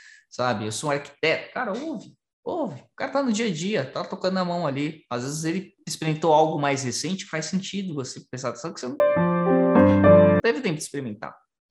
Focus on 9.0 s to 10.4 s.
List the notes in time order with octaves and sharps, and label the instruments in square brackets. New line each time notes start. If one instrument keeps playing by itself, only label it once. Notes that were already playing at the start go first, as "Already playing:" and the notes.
Already playing: [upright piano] C5 D5
[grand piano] F3
C4 G4
[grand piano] G2 [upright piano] C5
[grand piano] D3 F3 [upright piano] D5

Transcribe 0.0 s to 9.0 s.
sabe? Eu sou um arquiteto, cara, ouve, ouve. O cara tá no dia a dia, tá tocando na mão ali. Às vezes ele experimentou algo mais recente, faz sentido você pensar, só que você não